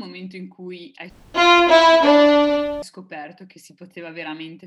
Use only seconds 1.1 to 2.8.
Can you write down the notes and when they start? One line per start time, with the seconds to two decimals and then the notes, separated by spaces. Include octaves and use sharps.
1.36 F4
1.70 E4
2.05 D4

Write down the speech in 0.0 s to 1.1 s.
momento in cui hai